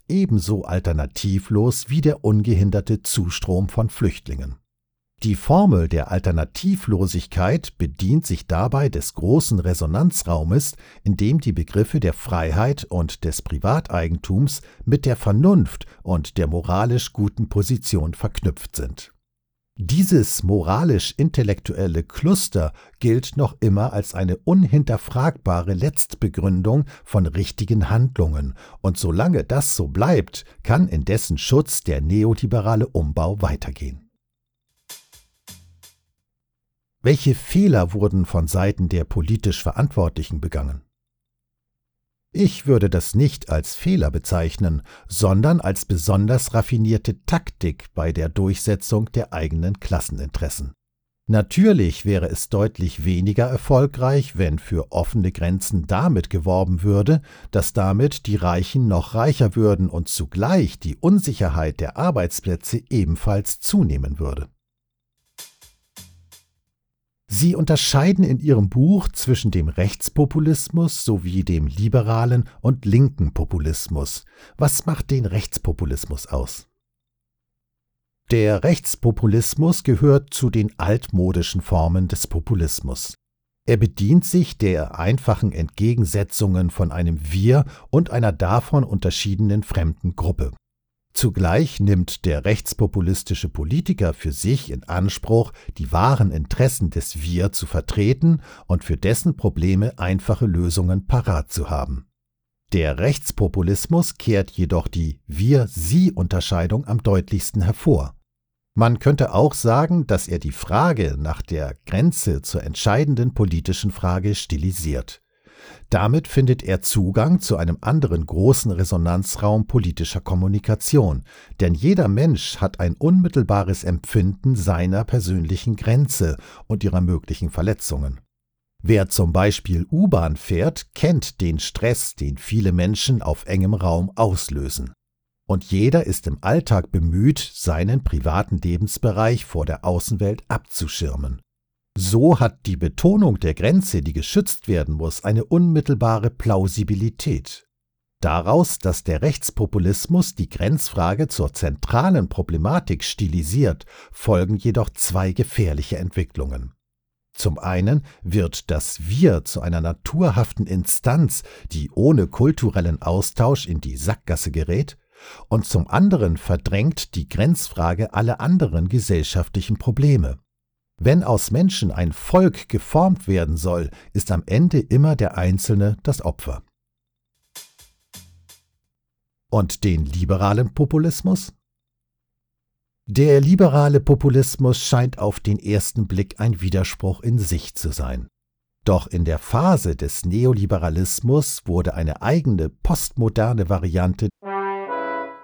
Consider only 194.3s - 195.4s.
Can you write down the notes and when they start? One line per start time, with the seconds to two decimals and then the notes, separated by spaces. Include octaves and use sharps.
194.44 G3
194.86 G2 C#3 E4 B4